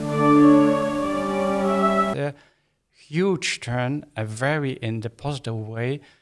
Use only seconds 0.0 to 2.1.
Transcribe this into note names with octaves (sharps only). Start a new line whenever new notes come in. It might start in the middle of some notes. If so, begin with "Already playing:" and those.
Already playing: D3 A3 D4
D5
C#5
G3 C#4 D5
E5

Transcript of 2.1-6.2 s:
a huge turn, a very in the positive way